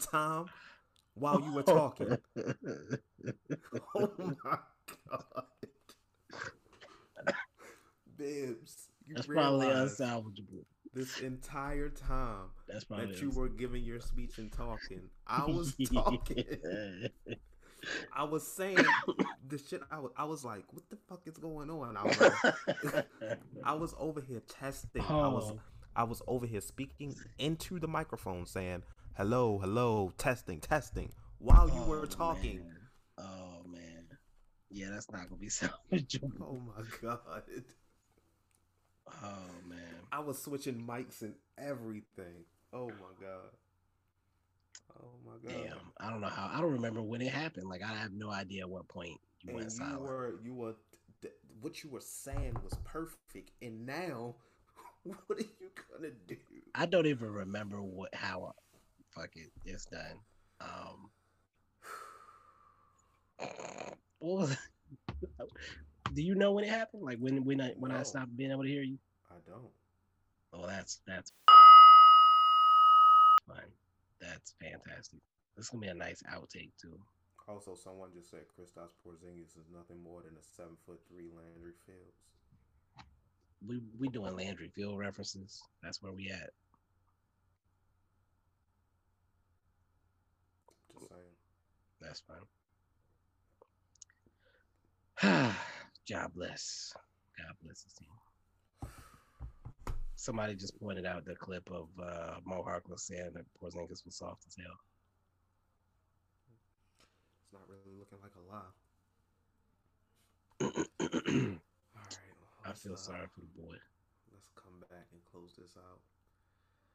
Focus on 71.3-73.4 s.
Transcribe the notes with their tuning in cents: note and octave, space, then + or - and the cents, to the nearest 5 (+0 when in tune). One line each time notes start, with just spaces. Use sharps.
D#6 +30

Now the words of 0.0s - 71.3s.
time while you were talking. oh my god. Bibs, you That's probably unsalvageable. this entire time That's that you were giving your speech and talking. I was talking. I was saying the shit. I was, I was like, "What the fuck is going on?" I was, like, I was over here testing. I was, Oh. I was over here speaking into the microphone, saying, "Hello, hello, testing, testing," while you were Oh, talking. man. Oh man. Yeah, that's not gonna be salvageable. Oh my god! Oh man. I was switching mics and everything. Oh my god! Oh my god! Damn. I don't know how I don't remember when it happened. Like I have no idea what point you and went you silent. were you were what you were saying was perfect and now what are you gonna do I don't even remember what how fuck it, it's done. Um what was Do you know when it happened? Like when when I when I stopped being able to hear you? I don't. Oh, that's that's